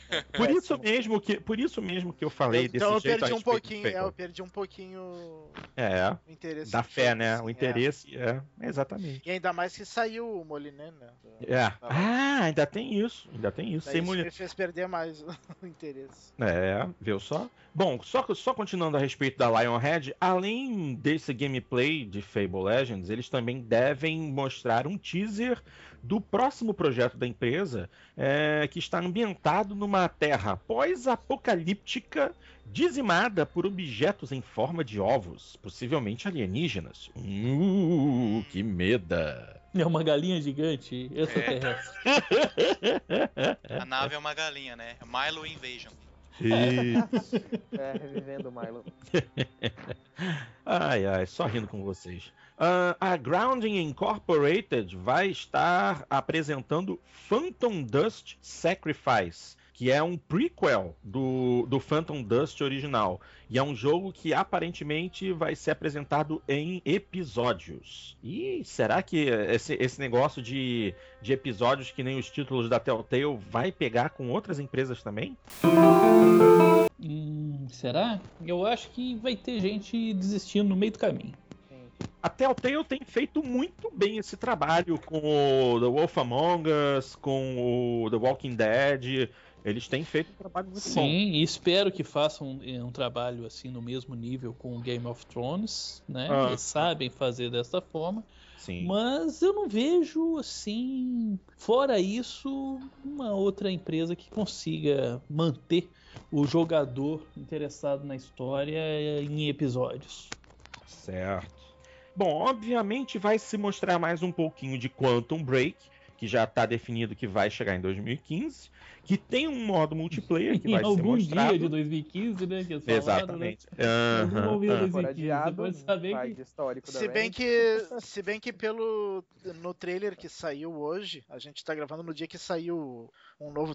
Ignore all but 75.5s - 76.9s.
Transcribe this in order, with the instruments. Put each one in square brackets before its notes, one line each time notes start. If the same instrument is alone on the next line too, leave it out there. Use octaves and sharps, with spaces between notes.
[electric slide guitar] F3 [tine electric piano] E4
[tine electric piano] E4
[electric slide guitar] G4
[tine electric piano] F4
[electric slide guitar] A3
F3
[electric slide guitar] F3 [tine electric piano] A4
[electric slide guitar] E4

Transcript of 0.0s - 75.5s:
Por isso mesmo que, por isso mesmo que eu falei Eu- desse então eu jeito perdi um pouquinho, é, eu perdi um pouquinho É, o interesse. da fé, né? assim, O é. interesse, é, exatamente. E ainda mais que saiu o Moliné, né? É. Ah, ainda tem isso, ainda tem isso. Daí Sem isso mulher. me fez perder mais o interesse. É, viu só? Bom, só, só continuando a respeito da Lionhead, além desse gameplay de Fable Legends, eles também devem mostrar um teaser do próximo projeto da empresa, é, que está ambientado numa terra pós-apocalíptica dizimada por objetos em forma de ovos, possivelmente alienígenas. Uh, que meda! É uma galinha gigante extraterrestre. A nave é uma galinha, né? Milo Invasion. Isso. É, revivendo o Milo. Ai, ai, só rindo com vocês. Ah, a Grounding Incorporated vai estar apresentando Phantom Dust Sacrifice, que é um prequel do, do Phantom Dust original. E é um jogo que aparentemente vai ser apresentado em episódios. E será que esse, esse negócio de, de episódios que nem os títulos da Telltale vai pegar com outras empresas também?